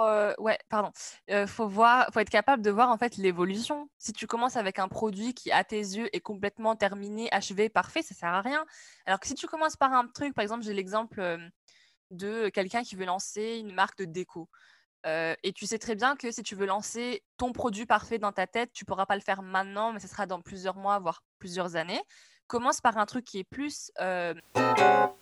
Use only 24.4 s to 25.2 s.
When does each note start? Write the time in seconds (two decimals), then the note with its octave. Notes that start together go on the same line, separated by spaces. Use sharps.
24.55 B2 C4 A4 D#5
24.77 C3 G#3 C4 C#4 D5 F#5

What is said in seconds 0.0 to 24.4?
Euh, ouais, pardon. Euh, faut voir, faut être capable de voir en fait l'évolution. Si tu commences avec un produit qui, à tes yeux, est complètement terminé, achevé, parfait, ça sert à rien. Alors que si tu commences par un truc, par exemple, j'ai l'exemple de quelqu'un qui veut lancer une marque de déco. et tu sais très bien que si tu veux lancer ton produit parfait dans ta tête, tu pourras pas le faire maintenant, mais ce sera dans plusieurs mois, voire plusieurs années commence par un truc qui est plus